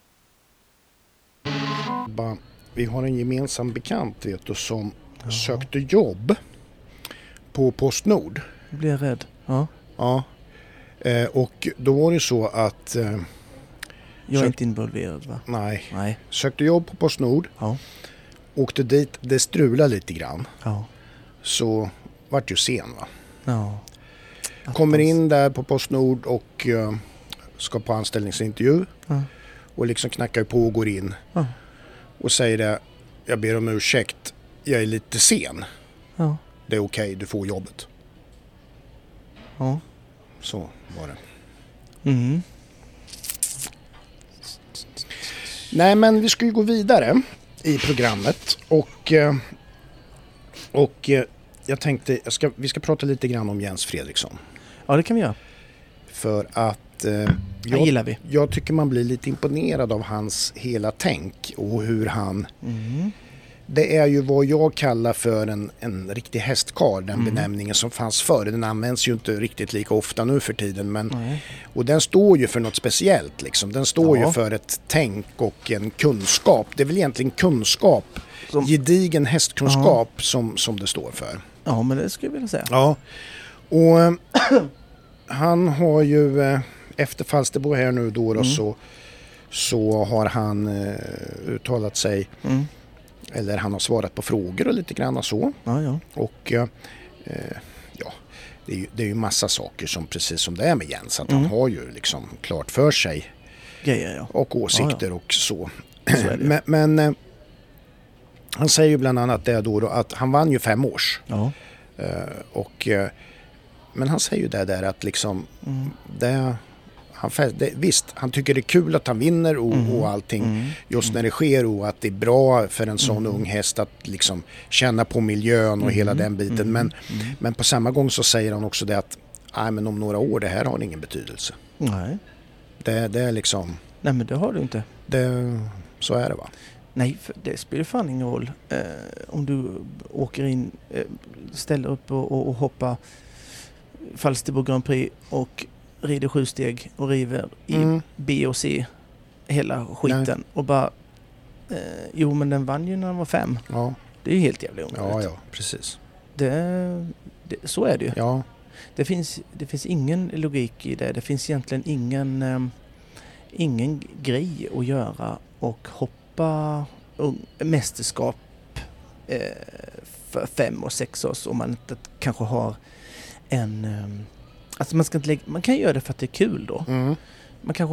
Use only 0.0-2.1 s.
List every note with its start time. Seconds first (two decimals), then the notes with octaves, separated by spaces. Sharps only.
1.46 D3 G#3 A3 C#4
1.67 C6
1.83 B3